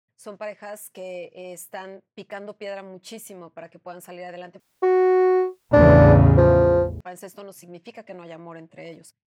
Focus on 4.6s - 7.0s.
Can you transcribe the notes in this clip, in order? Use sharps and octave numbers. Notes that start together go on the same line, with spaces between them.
F#4
A1 E2 C#3 D4
F3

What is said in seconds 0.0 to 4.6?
son parejas que eh, están picando piedra muchísimo para que puedan salir adelante.